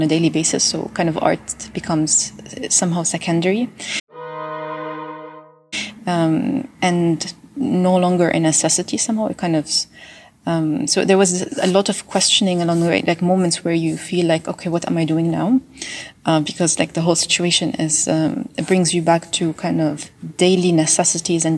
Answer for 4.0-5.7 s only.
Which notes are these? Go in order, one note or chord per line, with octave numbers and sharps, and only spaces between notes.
D#3 D#4 A#4 B4 D#5 C6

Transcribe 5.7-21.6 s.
um, and no longer a necessity. Somehow, it kind of um, so there was a lot of questioning along the way, like moments where you feel like, okay, what am I doing now? Uh, because like the whole situation is, um, it brings you back to kind of daily necessities and